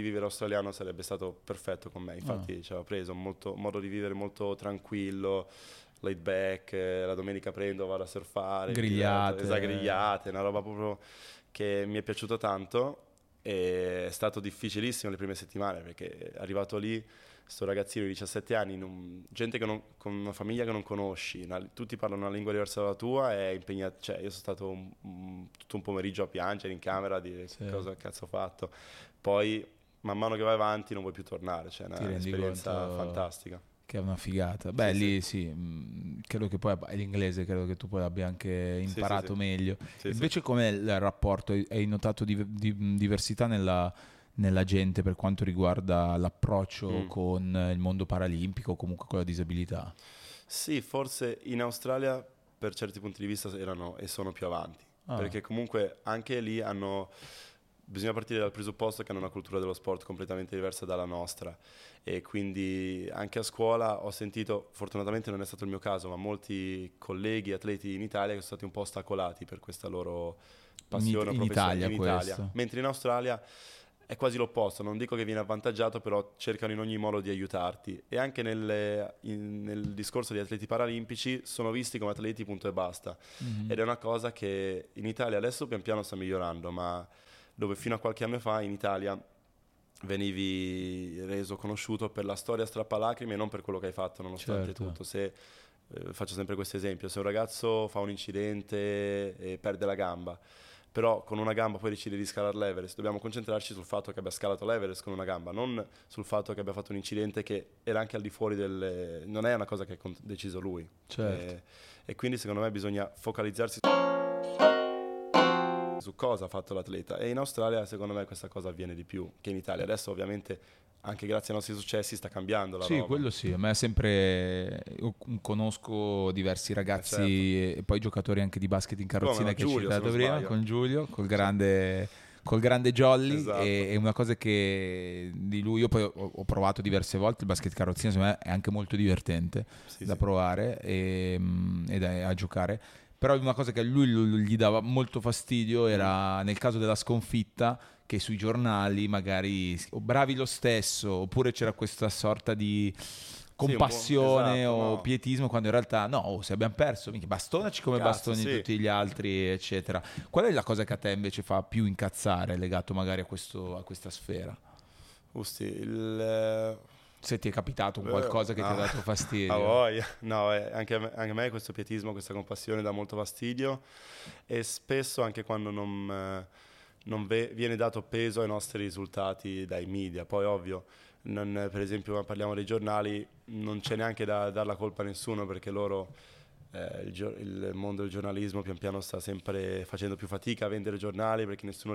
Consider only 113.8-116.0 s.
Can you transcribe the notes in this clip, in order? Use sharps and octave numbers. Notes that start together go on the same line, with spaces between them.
F3 A#3 C#4
C4 F#4 A#4 D#5
F3 C4 F#4 C5